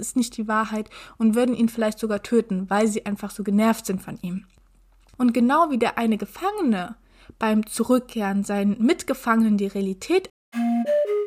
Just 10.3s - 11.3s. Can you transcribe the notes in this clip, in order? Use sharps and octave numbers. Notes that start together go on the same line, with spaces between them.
A#3
D5
G#4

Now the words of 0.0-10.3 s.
ist nicht die Wahrheit und würden ihn vielleicht sogar töten, weil sie einfach so genervt sind von ihm. Und genau wie der eine Gefangene beim Zurückkehren seinen Mitgefangenen die Realität